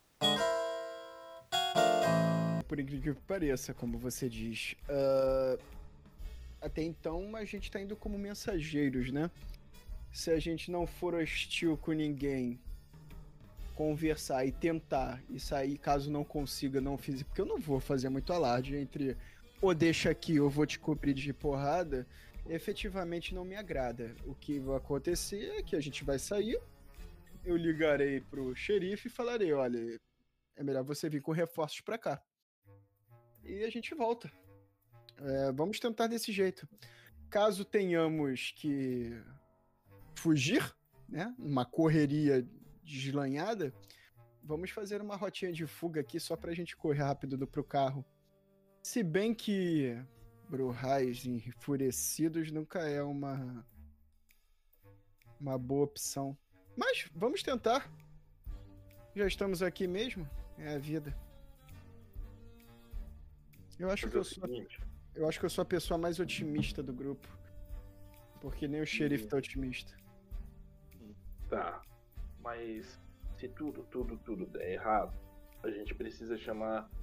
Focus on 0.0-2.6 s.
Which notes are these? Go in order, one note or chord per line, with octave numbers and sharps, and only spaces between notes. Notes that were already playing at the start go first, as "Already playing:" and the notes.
D3 G#3 D#5 C#6
E4 A#4 C5
F#4 F5 G#5
F3 A3 D4 A#4 F5
A1 E3 C5 D#5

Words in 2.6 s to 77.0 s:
por incrível que pareça, como você diz. Ah, até então a gente tá indo como mensageiros, né? se a gente não for hostil com ninguém, conversar e tentar e sair, caso não consiga, não fiz, porque eu não vou fazer muito alarde entre ou deixa aqui ou vou te cobrir de porrada, efetivamente não me agrada. O que vai acontecer é que a gente vai sair, eu ligarei pro xerife e falarei, olha, é melhor você vir com reforços para cá. E a gente volta. É, vamos tentar desse jeito. Caso tenhamos que fugir, né? Uma correria deslanhada, vamos fazer uma rotinha de fuga aqui só pra gente correr rápido do, pro carro. Se bem que Bruhais enfurecidos nunca é uma uma boa opção. Mas vamos tentar. Já estamos aqui mesmo. É a vida. Eu acho que eu sou, eu acho que eu sou a pessoa mais otimista do grupo. Porque nem o xerife tá otimista. Tá. Mas se tudo, tudo, tudo der errado, a gente precisa chamar